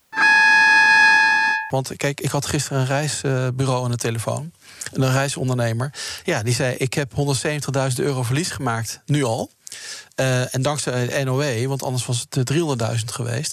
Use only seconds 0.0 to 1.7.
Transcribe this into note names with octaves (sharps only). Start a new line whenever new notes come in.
G#5 A5